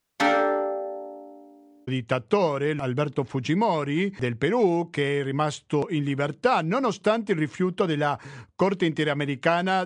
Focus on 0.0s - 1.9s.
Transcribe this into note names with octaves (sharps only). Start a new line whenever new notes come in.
A#3 D4 G4 A4 A#4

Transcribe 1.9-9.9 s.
dittatore Alberto Fujimori del Perù che è rimasto in libertà nonostante il rifiuto della Corte Interamericana